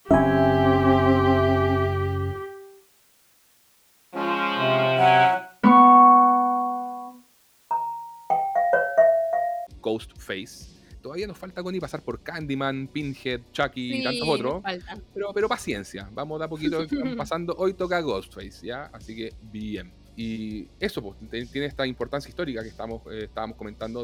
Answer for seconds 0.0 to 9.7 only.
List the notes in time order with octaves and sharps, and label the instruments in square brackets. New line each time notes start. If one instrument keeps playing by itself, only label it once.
[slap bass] F#1 C#4 [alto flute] C4 [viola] G4 [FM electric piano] E5 G#5
[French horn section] F3 [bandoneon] G#3 C#4
[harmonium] C3
[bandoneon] F#3 [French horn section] C#4 E4 [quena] F#5
[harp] B3 C#6
[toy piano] A#5
G5
F5
C#5
E5
F5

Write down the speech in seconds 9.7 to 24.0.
Ghostface. Todavía nos falta con y pasar por Candyman, Pinhead, Chucky y tantos otros. Pero, pero paciencia, vamos de a poquito pasando. Hoy toca Ghostface, ¿ya? Así que bien. Y eso pues, tiene esta importancia histórica que estamos, eh, estábamos comentando